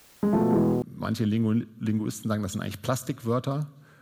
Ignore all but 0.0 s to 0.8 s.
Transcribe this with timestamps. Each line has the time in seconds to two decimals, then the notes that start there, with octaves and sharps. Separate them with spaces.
0.23 G#3
0.33 B2 F3 A3
0.52 E3 G#3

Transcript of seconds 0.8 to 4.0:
Manche Lingu Linguisten sagen, das sind eigentlich Plastikwörter.